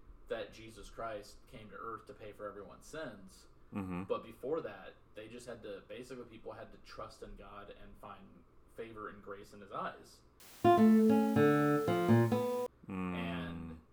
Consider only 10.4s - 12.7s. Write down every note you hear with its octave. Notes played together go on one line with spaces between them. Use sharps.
F4
A3
C#4
D3
F3
A#2
B3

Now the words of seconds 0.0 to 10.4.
that Jesus Christ came to earth to pay for everyone's sins. Mm-hmm. But before that, they just had to, basically, people had to trust in God and find favor and grace in His eyes.